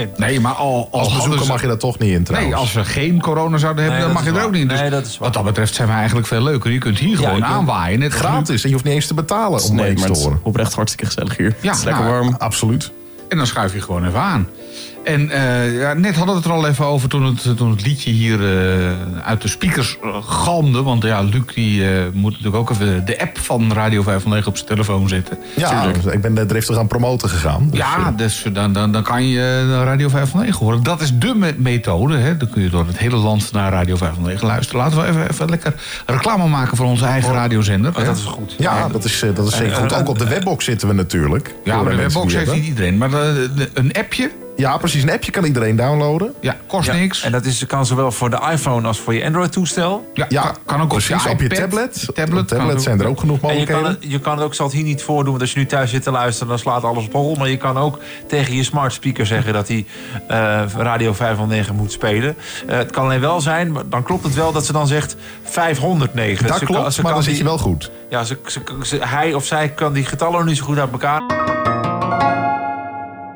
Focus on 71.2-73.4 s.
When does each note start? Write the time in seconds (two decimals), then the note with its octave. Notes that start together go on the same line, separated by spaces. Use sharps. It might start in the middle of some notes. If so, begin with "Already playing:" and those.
Already playing: B3
71.30 D#4 C#6
71.39 D#6
71.47 D#4 C#6
71.65 A#2 D#6
71.84 F3
72.01 F#3 C#6
72.11 F5
72.20 C#4 G#5
72.29 F5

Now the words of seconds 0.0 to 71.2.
in. Nee, maar al, Als bezoeker ze- mag je daar toch niet in trouwens. Nee, als we geen corona zouden hebben, Nee, dan mag je er ook niet in. Dus Nee, dat is wat dat betreft zijn we eigenlijk veel leuker. Je kunt hier gewoon aanwaaien. Net Gratis en je hoeft niet eens te betalen om nee, mee te het horen. oprecht hartstikke gezellig hier. Ja, het is lekker nou, warm. Absoluut. En dan schuif je gewoon even aan. En eh, ja, net hadden we het er al even over toen het, toen het liedje hier eh, uit de speakers eh, galmde. Want ja, Luc die, eh, moet natuurlijk ook even de app van Radio 509 op zijn telefoon zetten. Ja, ik ben net driftig aan promoten gegaan. Dus, ja, dus dan, dan, dan kan je Radio 509 horen. Dat is de me- methode. Hè. Dan kun je door het hele land naar Radio 509 luisteren. Laten we even, even lekker reclame maken voor onze eigen radiozender. hè. Oh, dat is goed. ja, dat is, dat is zeker goed. Ook op de webbox zitten we natuurlijk. Ja, maar de webbox heeft niet iedereen. Maar een appje, Ja, precies. Een appje kan iedereen downloaden. ja, kost Ja, niks. En dat is, kan zowel voor de iPhone als voor je Android-toestel. Ja, Ja, kan, kan ook precies. op Op je, iPad, tablet. tablet, zijn er ook genoeg En je kan, mogelijkheden. het, je kan het ook, ik zal het hier niet voordoen, want als je nu thuis zit te luisteren, dan slaat alles op hol. Maar je kan ook tegen je smart speaker zeggen dat hij eh, Radio 509 moet spelen. Eh, het kan alleen wel zijn, maar dan klopt het wel dat ze dan zegt 509. Dat Ze klopt, kan- ze maar kan dan zit je wel goed. Ja, ze, ze- ze- hij of zij kan die getallen niet zo goed uit elkaar